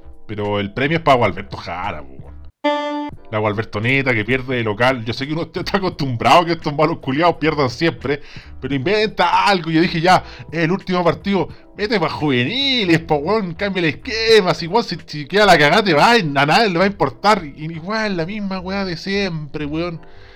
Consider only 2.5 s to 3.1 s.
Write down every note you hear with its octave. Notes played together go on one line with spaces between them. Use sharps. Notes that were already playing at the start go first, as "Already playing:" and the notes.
D4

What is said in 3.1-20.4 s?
La Gualbertoneta que pierde de local. Yo sé que uno está acostumbrado a que estos malos culiados pierdan siempre. Pero inventa algo. Yo dije ya, el último partido. Vete para juveniles, po weón. Cambia el esquema. Si, weón, si, si queda la cagada te va, a nadie le va a importar. Y igual la misma weá de siempre, weón.